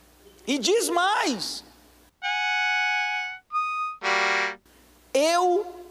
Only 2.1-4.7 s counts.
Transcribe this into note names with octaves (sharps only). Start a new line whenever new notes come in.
F#5 G#5
D#6
G3 A#3 F#4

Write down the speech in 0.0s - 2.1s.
E diz mais: